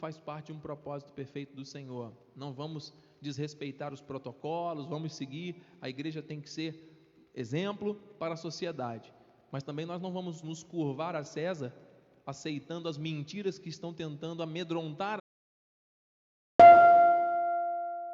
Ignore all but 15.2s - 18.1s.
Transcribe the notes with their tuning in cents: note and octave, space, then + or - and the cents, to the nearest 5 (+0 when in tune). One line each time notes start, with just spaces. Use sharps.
F5 -15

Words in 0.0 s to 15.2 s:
faz parte de um propósito perfeito do Senhor. Não vamos desrespeitar os protocolos, vamos seguir. A igreja tem que ser exemplo para a sociedade. Mas também nós não vamos nos curvar a César aceitando as mentiras que estão tentando amedrontar